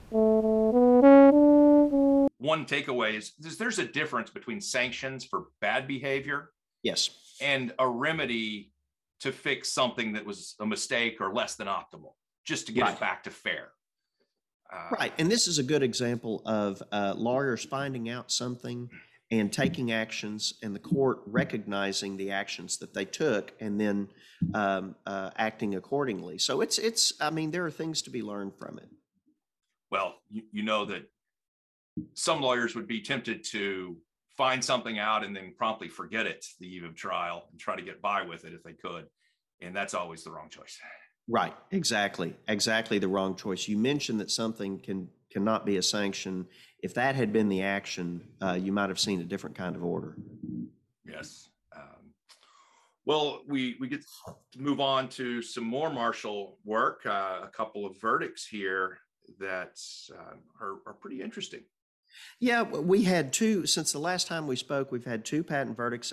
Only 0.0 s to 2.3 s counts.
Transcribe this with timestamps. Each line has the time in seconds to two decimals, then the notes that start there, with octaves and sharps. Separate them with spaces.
0.13 A3
0.42 A3
0.72 B3
1.02 C#4
1.32 D4
1.92 C#4